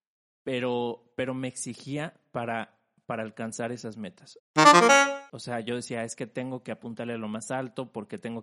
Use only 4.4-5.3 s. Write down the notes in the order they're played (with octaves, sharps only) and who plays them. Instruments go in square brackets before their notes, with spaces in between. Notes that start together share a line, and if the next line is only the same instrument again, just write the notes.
[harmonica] D#3
D4
F3
A#3
C#4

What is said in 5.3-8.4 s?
O sea, yo decía, es que tengo que apuntarle a lo más alto porque tengo